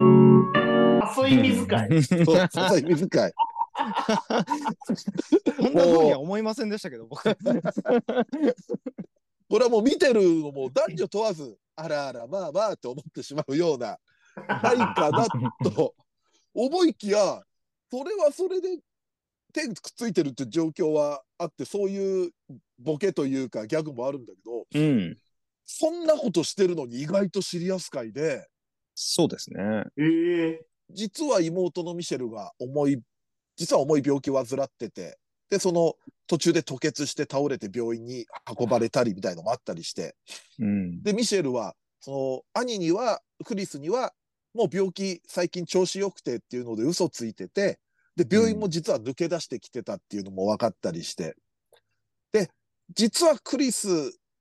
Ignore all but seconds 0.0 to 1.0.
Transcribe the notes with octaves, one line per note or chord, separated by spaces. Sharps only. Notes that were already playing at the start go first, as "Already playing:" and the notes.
Already playing: C#3 F#3 A3 C#5
D3 F#3 A#3 C#4 D5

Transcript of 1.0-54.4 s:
誘い水かい。そう誘い水会。こんな風には思いませんでしたけど、僕。これはもう見てるのも男女問わず、あらあら、まあまあって思ってしまうような、ないかなと思いきや、それはそれで手くっついてるって状況はあって、そういうボケというかギャグもあるんだけど、うん。そんなことしてるのに意外とシリアス界で、そうですね。ええ実は妹のミシェルが重い、実は重い病気を患ってて、で、その途中で吐血して倒れて病院に運ばれたりみたいのもあったりして、うん。で、ミシェルは、その、兄には、クリスには、もう病気最近調子良くてっていうので嘘ついてて、で、病院も実は抜け出してきてたっていうのも分かったりして。で、実はクリス